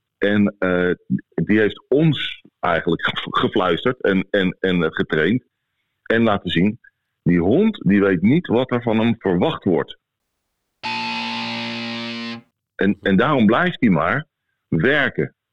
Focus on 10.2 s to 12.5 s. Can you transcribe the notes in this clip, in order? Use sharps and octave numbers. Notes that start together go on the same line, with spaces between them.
A#2 A5